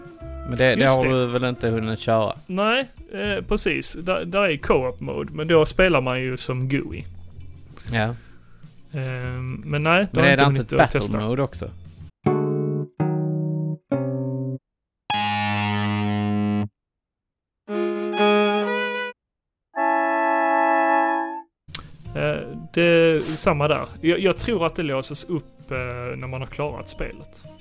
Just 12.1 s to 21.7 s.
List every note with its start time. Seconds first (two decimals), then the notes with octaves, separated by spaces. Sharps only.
12.26 D3 G#3 A3 F#4
13.00 D#3 F#3
13.92 C3 C#4
15.10 G#2 G#5
17.68 G#3 F4
18.14 G#3 G#5
18.65 B4
19.76 C#4 E4 E5 G#5 A5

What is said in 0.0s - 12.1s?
Men det, det har det. du väl inte hunnit köra? Nej, eh, precis. Där, där är co-op mode men då spelar man ju som GUI. Ja. Eh, men nej, Men har är det inte ett att battle mode också?